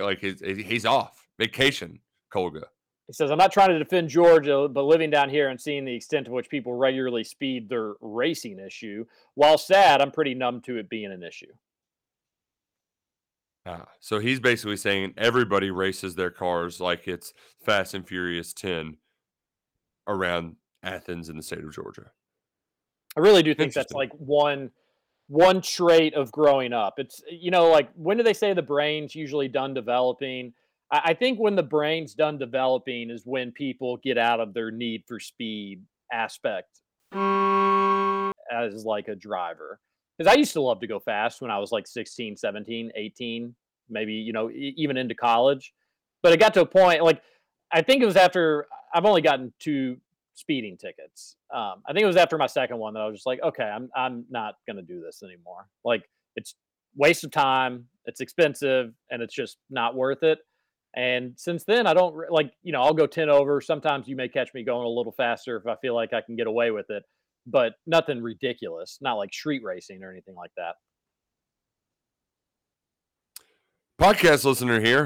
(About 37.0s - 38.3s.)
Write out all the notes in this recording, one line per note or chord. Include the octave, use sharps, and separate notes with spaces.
G3 C#6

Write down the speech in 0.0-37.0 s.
Like he's he's off vacation. Colga. He says, I'm not trying to defend Georgia, but living down here and seeing the extent to which people regularly speed their racing issue, while sad, I'm pretty numb to it being an issue. Ah, so he's basically saying everybody races their cars like it's Fast and Furious 10 around Athens in the state of Georgia. I really do think that's like one one trait of growing up. It's you know, like when do they say the brain's usually done developing? I, I think when the brain's done developing is when people get out of their need for speed aspect